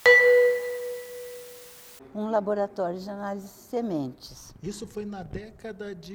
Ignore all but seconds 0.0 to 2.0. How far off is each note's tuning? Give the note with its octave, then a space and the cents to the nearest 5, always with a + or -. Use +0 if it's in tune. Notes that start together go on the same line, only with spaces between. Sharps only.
B4 -15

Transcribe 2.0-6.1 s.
um laboratório de análise de sementes. Isso foi na década de...